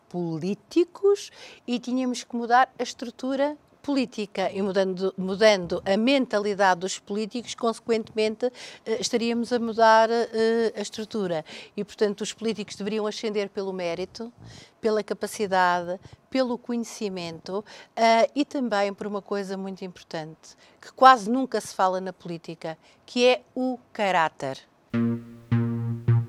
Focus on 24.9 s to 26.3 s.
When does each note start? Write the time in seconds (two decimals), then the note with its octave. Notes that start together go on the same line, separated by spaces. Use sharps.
24.94 A#2
25.52 A#2
26.08 A#2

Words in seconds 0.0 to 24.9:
políticos e tínhamos que mudar a estrutura política e mudando, mudando a mentalidade dos políticos, consequentemente eh, estaríamos a mudar uh, a estrutura. E, portanto, os políticos deveriam ascender pelo mérito, pela capacidade, pelo conhecimento uh, e também por uma coisa muito importante, que quase nunca se fala na política, que é o caráter.